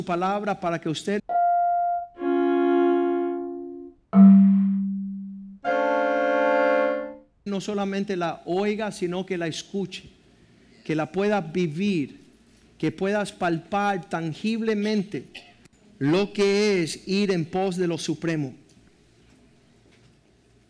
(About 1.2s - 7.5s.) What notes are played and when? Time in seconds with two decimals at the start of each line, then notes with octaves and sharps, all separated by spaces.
1.29 F5
2.16 C#4 F4
4.13 G3
5.65 A3 C#4 D4 C5 F5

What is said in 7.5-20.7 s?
no solamente la oiga, sino que la escuche, que la pueda vivir, que puedas palpar tangiblemente lo que es ir en pos de lo supremo.